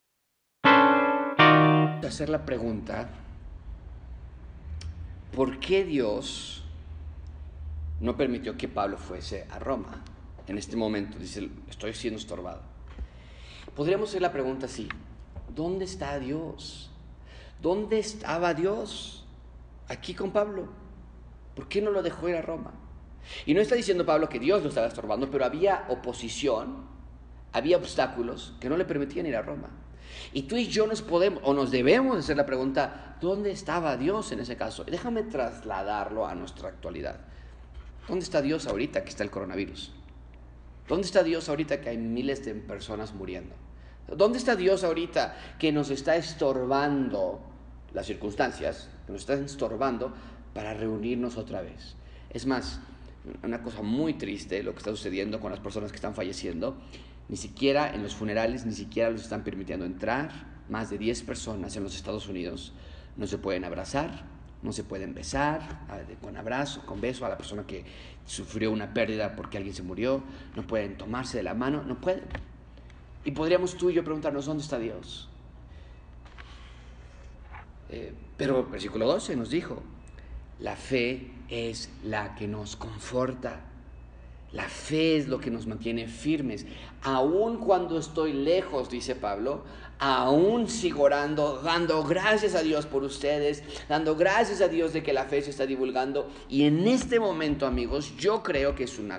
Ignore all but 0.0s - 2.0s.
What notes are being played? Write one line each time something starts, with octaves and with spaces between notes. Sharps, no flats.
C#4 D4 A4 B4 C5
D#3 D#4 F4 F#4 D5